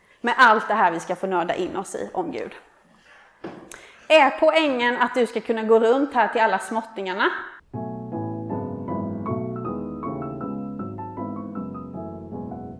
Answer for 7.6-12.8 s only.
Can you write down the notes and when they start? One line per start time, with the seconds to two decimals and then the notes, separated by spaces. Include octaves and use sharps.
7.73 B1 B2 F#3 A3 G#5
8.12 A1 A2 E3 B3 G#5
8.50 G#1 F#2 C#3 G#3 B3 A5
8.88 G#1 F#2 E3 G#3 B3 B5
9.26 B1 B2 A3 C#6
9.56 E6
9.64 E2 D#3 G#3 B3 D#6
10.03 D#2 C#3 E3 A3 C#6
10.22 E6
10.41 C#2 C#3 G#3 B3 E6
10.79 G#1 G#2 F#3 E6
10.98 A5
11.17 G#1 G#2 E3 B3 B5
11.36 C#6
11.55 F#2 C#3 G#3 B3 E6
11.74 D#6
11.93 F#1 F#2 E3 A3 G#5
12.31 F#1 E2 B2 G#3 G#5
12.51 F#5